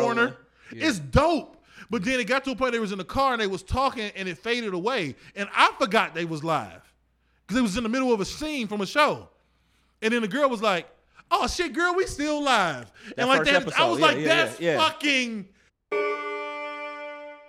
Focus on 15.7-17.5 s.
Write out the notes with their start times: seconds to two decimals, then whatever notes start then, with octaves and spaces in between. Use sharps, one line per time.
15.92 D4 G#4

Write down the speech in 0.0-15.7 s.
corner. It's dope. But then it got to a point they was in the car and they was talking, and it faded away, and I forgot they was live because it was in the middle of a scene from a show, and then the girl was like, "Oh shit, girl, we still live," That and like that, I was yeah, like, yeah, "That's yeah, yeah. fucking."